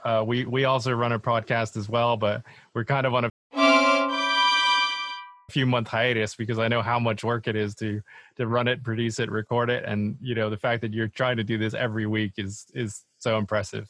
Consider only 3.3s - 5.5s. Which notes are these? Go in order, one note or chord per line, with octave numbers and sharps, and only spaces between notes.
C4 C#4 E5 C6 D6 F6
B5 D6 G6